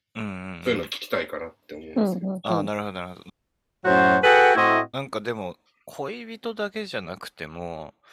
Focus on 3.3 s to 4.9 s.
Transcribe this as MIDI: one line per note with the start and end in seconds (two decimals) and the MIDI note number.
3.85 4.17 42
3.85 4.17 45
3.85 4.17 54
3.85 4.17 66
3.85 4.17 72
4.23 4.54 66
4.23 4.54 68
4.23 4.54 69
4.23 4.54 71
4.23 4.54 78
4.23 4.54 79
4.56 4.80 45
4.56 4.80 57
4.56 4.80 60
4.56 4.80 64
4.56 4.80 66
4.56 4.80 75